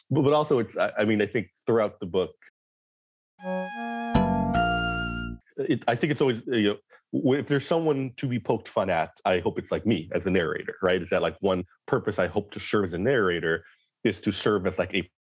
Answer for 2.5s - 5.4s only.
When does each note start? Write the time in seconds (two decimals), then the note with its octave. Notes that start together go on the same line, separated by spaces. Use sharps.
3.41 F#3 G#5
3.71 A#3
4.15 F#1 F#2 G3 B4 E5 A5
4.54 A#1 F5 F6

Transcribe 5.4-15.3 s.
it, i think it's always you know if there's someone to be poked fun at i hope it's like me as a narrator right? Is that like one purpose i hope to serve as a narrator is to serve as like a